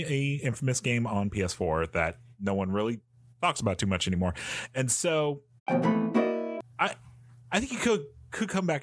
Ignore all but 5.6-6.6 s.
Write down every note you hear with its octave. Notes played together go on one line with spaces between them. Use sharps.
D#2 B2 F3 G5
F2 A#2 E3 A3 B3 B5
A#3 E4 F#4 A#4 D5 D#5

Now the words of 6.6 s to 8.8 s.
I I think it could could come back